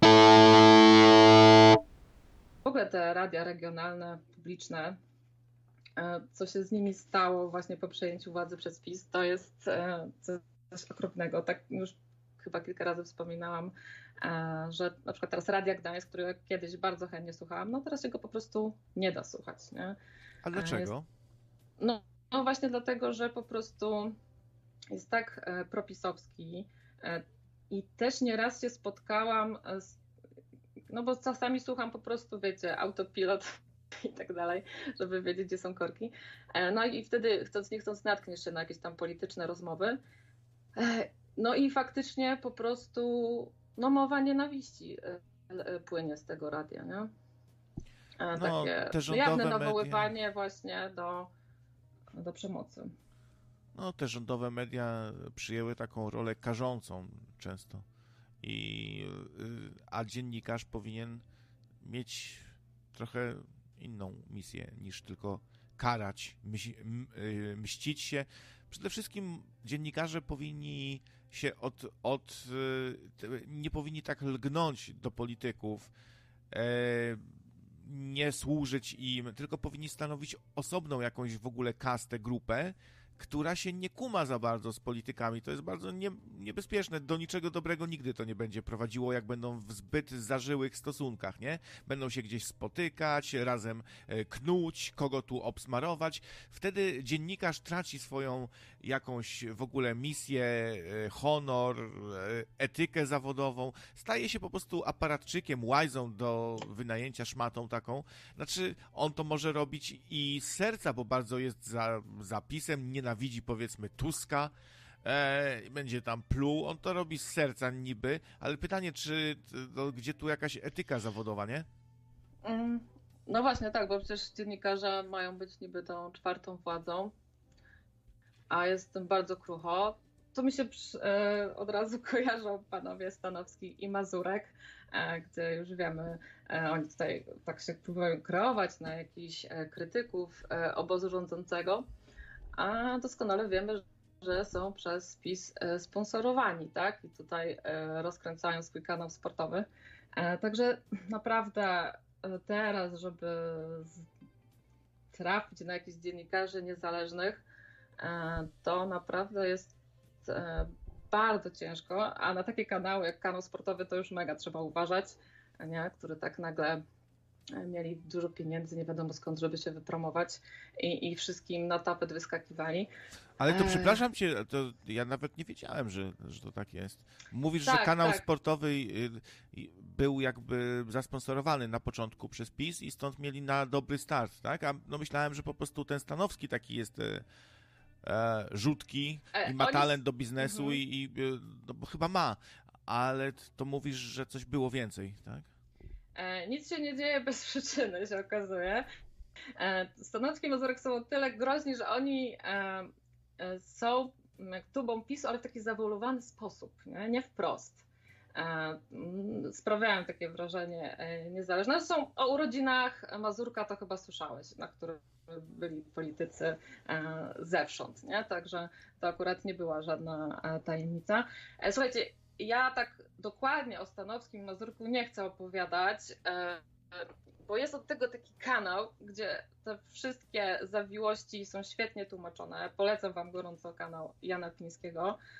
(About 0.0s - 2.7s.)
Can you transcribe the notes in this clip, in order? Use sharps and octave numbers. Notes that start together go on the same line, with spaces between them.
E4 A4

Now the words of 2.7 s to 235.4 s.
ogóle te radia regionalne, publiczne, e, co się z nimi stało właśnie po przejęciu władzy przez PiS, to jest coś okropnego. Tak już chyba kilka razy wspominałam, e, że na przykład teraz Radia Gdańsk, którego kiedyś bardzo chętnie słuchałam, no teraz się go po prostu nie da słuchać. Nie? A dlaczego? Jest, no, no właśnie dlatego, że po prostu jest tak e, propisowski e, i też nieraz się spotkałam z, no bo czasami słucham po prostu, wiecie, autopilot i tak dalej, żeby wiedzieć, gdzie są korki. No i wtedy, chcąc nie chcąc, natkniesz się na jakieś tam polityczne rozmowy. No i faktycznie po prostu no, mowa nienawiści e, e, płynie z tego radia, nie? E, no, Takie te jawne nawoływanie media... właśnie do, do przemocy. No, te rządowe media przyjęły taką rolę karzącą często. I, a dziennikarz powinien mieć trochę inną misję niż tylko karać, mścić się. Przede wszystkim dziennikarze powinni się od, od nie powinni tak lgnąć do polityków, e, nie służyć im, tylko powinni stanowić osobną jakąś w ogóle kastę, grupę, która się nie kuma za bardzo z politykami. To jest bardzo nie, niebezpieczne. Do niczego dobrego nigdy to nie będzie prowadziło, jak będą w zbyt zażyłych stosunkach, nie? Będą się gdzieś spotykać, razem e, knuć, kogo tu obsmarować. Wtedy dziennikarz traci swoją jakąś w ogóle misję, e, honor, e, etykę zawodową. Staje się po prostu aparatczykiem, łajzą do wynajęcia szmatą taką. Znaczy, on to może robić i z serca, bo bardzo jest za zapisem, nie nienawidzi powiedzmy Tuska, e, będzie tam pluł, on to robi z serca niby, ale pytanie, czy no, gdzie tu jakaś etyka zawodowa, nie? Mm, no właśnie tak, bo przecież dziennikarze mają być niby tą czwartą władzą, a jest tym bardzo krucho. To mi się e, od razu kojarzą panowie Stanowski i Mazurek, e, gdzie już wiemy, e, oni tutaj tak się próbują kreować na jakichś krytyków obozu rządzącego a doskonale wiemy, że są przez PiS e, sponsorowani, tak? I tutaj e, rozkręcają swój kanał sportowy. E, także naprawdę teraz, żeby trafić na jakichś dziennikarzy niezależnych, to naprawdę jest bardzo ciężko, a na takie kanały jak kanał sportowy to już mega trzeba uważać, nie? który tak nagle mieli dużo pieniędzy, nie wiadomo skąd, żeby się wypromować i, i wszystkim na tapet wyskakiwali. Ale to e, przepraszam cię, to ja nawet nie wiedziałem, że, że to tak jest. Mówisz, tak, że kanał tak. sportowy y, y, był jakby zasponsorowany na początku przez PiS i stąd mieli na dobry start, tak? A no myślałem, że po prostu ten Stanowski taki jest e, e rzutki e, i ma talent do biznesu mhm. i, i no, bo chyba ma, ale to mówisz, że coś było więcej, tak? E, nic się nie dzieje bez przyczyny, się okazuje. E, Stanowski Mazurek są o tyle groźni, że oni e, są tubą PiSu, ale w taki zawolowany sposób, nie, nie wprost. Sprawiają takie wrażenie niezależne. Zresztą o urodzinach Mazurka to chyba słyszałeś, na których byli politycy zewsząd, nie? Także to akurat nie była żadna tajemnica. Słuchajcie, ja tak dokładnie o Stanowskim Mazurku nie chcę opowiadać, e, bo jest od tego taki kanał, gdzie te wszystkie zawiłości są świetnie tłumaczone. Polecam Wam gorąco kanał Jana Pińskiego,